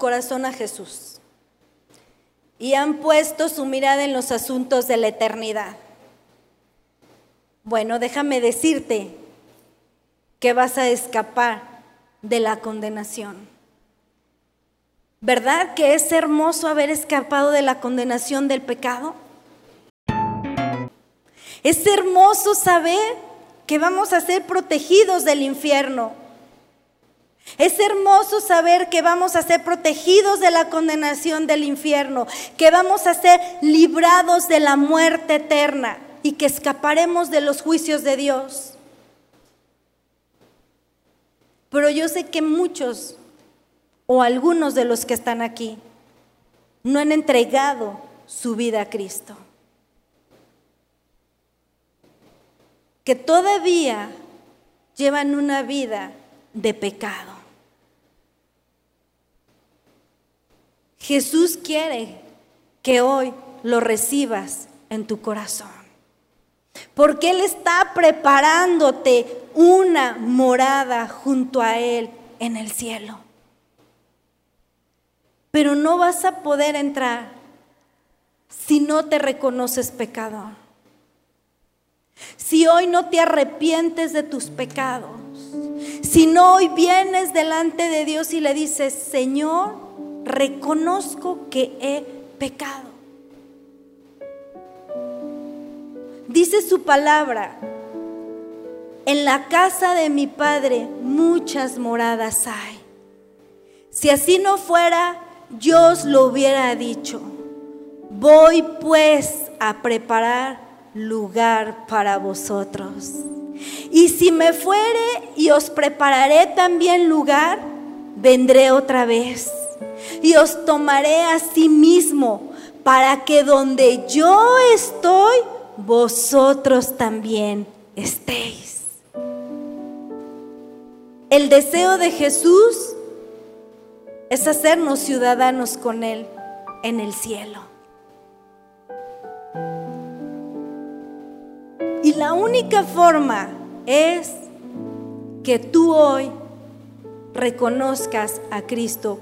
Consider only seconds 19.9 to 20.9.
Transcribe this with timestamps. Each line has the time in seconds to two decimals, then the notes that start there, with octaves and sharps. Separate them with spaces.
20.08 F#1 A2 G#3 A5
20.43 D2 C#4
20.57 B2 E3 C4 C#4 F5
20.73 B4